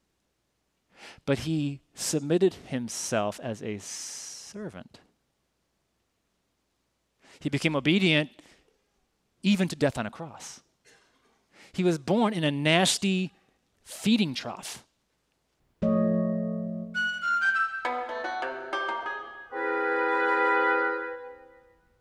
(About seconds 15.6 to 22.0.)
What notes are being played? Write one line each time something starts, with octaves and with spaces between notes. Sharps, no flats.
F3 A3 C#5 D#5
F#6
F6
G6
E6
B3
A3
F#4
C3
G4
A#3
G#4
C4 E4 G#4 A#4 B4